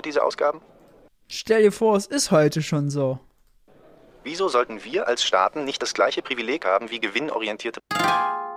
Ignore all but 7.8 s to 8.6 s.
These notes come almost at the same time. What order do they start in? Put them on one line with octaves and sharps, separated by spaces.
G#4 F5 F4 G4 G#5